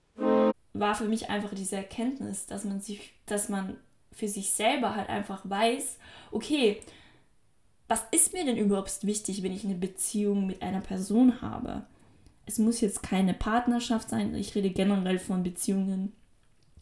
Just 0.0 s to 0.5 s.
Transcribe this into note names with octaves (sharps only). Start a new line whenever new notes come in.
A3 C4 D#4